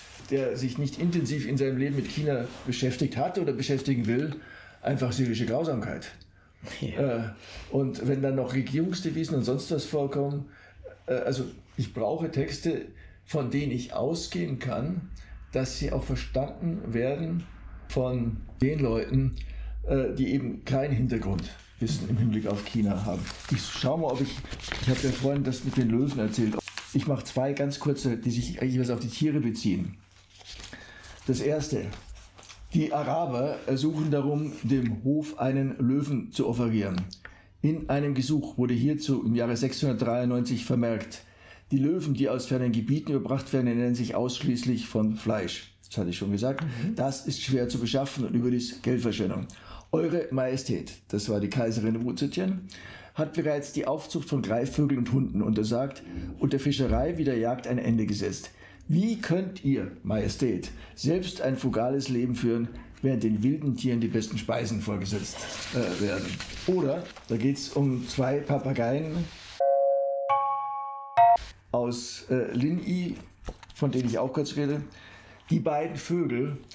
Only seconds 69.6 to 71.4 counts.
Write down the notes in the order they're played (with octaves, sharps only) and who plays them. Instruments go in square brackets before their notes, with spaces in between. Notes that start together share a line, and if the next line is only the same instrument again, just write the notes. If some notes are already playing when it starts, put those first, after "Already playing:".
Already playing: [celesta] C#5 F5
G#5 C#6
F5 A#5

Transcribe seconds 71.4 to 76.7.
aus äh, Linyi, von denen ich auch kurz rede. Die beiden Vögel